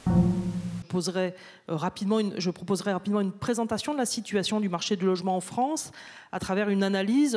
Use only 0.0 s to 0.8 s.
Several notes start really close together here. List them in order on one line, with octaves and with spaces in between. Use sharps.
F#3 F3 A2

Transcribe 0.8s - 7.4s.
poserai, rapidement une, je proposerai rapidement une présentation de la situation du marché du logement en France à travers une analyse